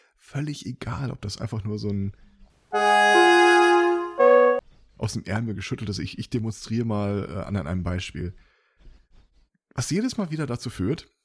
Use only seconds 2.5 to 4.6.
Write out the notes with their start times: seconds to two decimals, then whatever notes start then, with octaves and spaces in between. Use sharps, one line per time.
2.74 G#3 G#4 F#5
3.14 F4
4.19 B3 C#5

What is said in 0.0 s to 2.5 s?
Völlig egal, ob das einfach nur so ein